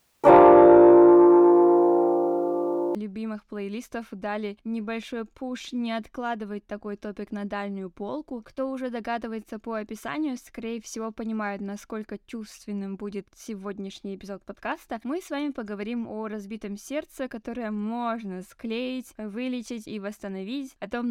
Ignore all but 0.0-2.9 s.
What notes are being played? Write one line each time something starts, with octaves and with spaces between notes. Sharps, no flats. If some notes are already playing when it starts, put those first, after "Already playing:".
F3 G3 D4 A#4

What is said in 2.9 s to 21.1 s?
любимых плейлистов дали небольшой пуш не откладывать такой топик на дальнюю полку. Кто уже догадывается по описанию, скорее всего понимает, насколько чувственным будет сегодняшний эпизод подкаста. Мы с вами поговорим о разбитом сердце, которое можно склеить, вылечить и восстановить, о том,